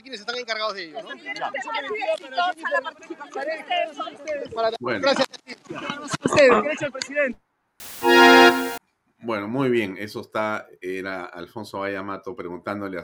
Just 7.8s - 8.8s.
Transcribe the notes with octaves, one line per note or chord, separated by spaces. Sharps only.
C4 F4 A#4 G#5 A#5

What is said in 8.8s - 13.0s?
Bueno, muy bien. Eso está, era Alfonso Vallamato preguntándole a